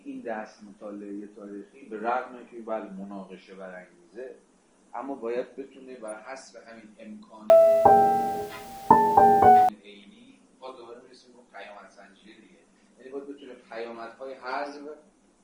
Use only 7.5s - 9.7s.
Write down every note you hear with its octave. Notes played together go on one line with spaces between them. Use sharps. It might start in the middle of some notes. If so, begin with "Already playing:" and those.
Already playing: E5
G5
A5
G5
F#5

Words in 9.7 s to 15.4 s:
عینی با دوباره می‌رسیم به پیامد سنجی دیگه. یعنی باید بتونه پیامدهای حذف